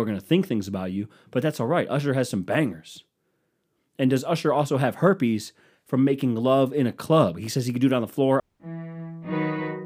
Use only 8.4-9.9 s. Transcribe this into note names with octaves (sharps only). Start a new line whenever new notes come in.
E3
D#3 F#3 D#4 F#4 B4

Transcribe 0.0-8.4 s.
are going to think things about you, but that's all right. Usher has some bangers. And does Usher also have herpes from making love in a club? He says he could do it on the floor,